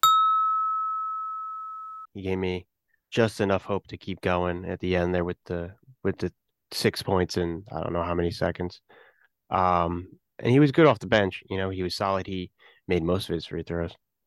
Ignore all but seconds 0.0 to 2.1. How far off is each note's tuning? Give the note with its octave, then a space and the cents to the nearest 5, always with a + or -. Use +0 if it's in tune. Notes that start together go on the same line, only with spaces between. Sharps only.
E6 -30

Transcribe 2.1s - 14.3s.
He gave me just enough hope to keep going at the end there with the with the six points in I don't know how many seconds. Um, and he was good off the bench. You know, he was solid. He made most of his free throws.